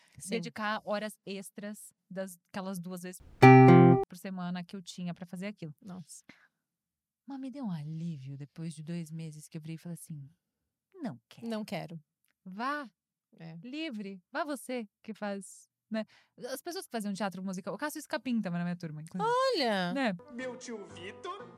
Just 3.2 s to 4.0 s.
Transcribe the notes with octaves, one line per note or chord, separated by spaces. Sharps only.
C3 G4
F3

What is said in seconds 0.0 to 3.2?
Sim. dedicar horas extras das aquelas duas vezes